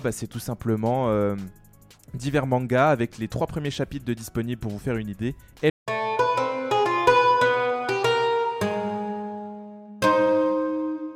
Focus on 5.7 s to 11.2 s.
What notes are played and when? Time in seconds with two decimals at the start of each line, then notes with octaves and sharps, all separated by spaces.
5.88 A3
6.19 B4
6.37 C4
6.71 G#4
6.86 F4
7.07 B4
7.41 B3
7.89 G4
8.04 A#4
8.61 G#3
10.02 D#4 C5